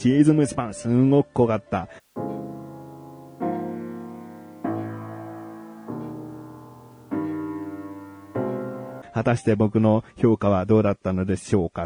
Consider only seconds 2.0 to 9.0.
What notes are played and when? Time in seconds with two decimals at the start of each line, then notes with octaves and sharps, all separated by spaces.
2.16 F2 C#3 E3 G#3 C4
3.40 G#2 F3 A#3
4.64 A1 A2 E3
5.88 E1 D#2 D#3
7.11 G2 D#3 G3
8.35 C2 B2 G#3 C4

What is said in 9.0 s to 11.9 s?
果たして僕の評価はどうだったのでしょうか。